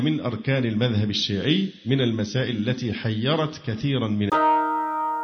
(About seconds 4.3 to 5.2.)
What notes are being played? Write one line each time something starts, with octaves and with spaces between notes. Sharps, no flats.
D#4 A#4 E5